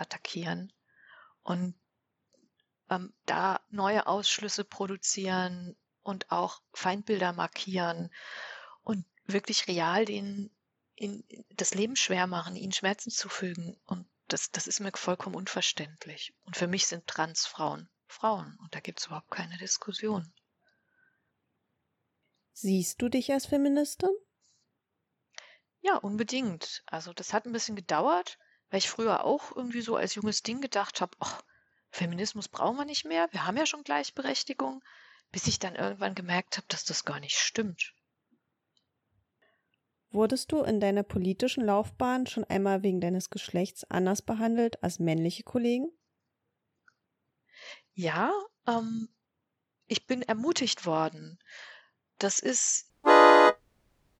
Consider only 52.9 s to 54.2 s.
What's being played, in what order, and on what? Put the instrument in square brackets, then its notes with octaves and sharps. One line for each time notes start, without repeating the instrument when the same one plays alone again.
[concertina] D4 F4 G#4 B4 D#5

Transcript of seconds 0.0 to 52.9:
attackieren und ähm, da neue Ausschlüsse produzieren und auch Feindbilder markieren und wirklich real denen in, das Leben schwer machen, ihnen Schmerzen zufügen. Und das, das ist mir vollkommen unverständlich. Und für mich sind Transfrauen Frauen und da gibt es überhaupt keine Diskussion. Siehst du dich als Feministin? Ja, unbedingt. Also das hat ein bisschen gedauert, weil ich früher auch irgendwie so als junges Ding gedacht habe, ach, Feminismus brauchen wir nicht mehr, wir haben ja schon Gleichberechtigung, bis ich dann irgendwann gemerkt habe, dass das gar nicht stimmt. Wurdest du in deiner politischen Laufbahn schon einmal wegen deines Geschlechts anders behandelt als männliche Kollegen? Ja, ähm, ich bin ermutigt worden. Das ist